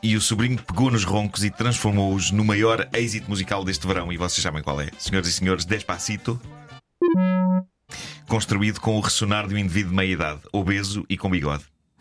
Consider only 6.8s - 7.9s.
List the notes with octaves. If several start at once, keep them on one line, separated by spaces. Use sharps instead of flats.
F4
E4
F#3